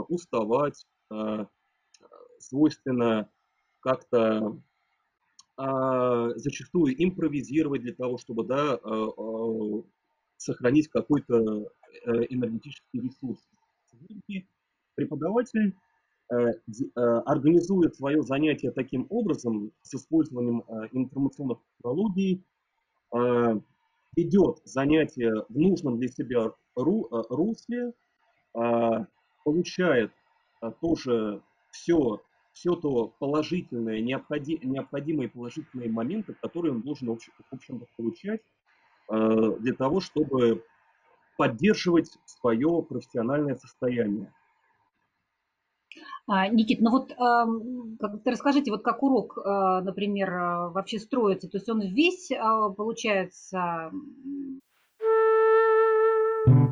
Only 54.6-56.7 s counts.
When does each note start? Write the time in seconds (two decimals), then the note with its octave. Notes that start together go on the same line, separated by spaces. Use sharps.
55.01 A4
56.47 B2 D3